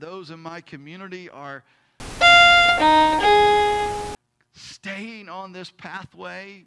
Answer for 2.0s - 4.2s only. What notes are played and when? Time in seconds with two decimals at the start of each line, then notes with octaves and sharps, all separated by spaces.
2.21 F5
2.80 D#4
3.21 G#4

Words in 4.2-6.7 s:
staying on this pathway,